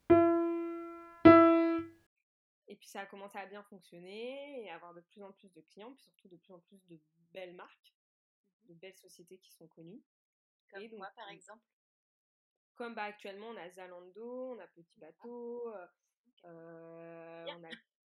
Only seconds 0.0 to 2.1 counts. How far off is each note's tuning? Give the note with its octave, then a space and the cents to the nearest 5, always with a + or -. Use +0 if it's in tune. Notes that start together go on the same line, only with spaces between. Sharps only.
E4 +40
E4 +10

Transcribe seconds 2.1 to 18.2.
Et puis ça a commencé à bien fonctionner et à avoir de plus en plus de clients, puis surtout de plus en plus de belles marques, de belles sociétés qui sont connues. Comme Et donc, moi, par euh, exemple? Comme bah, actuellement, on a Zalando, on a Petit Bateau, euh, euh, on, a,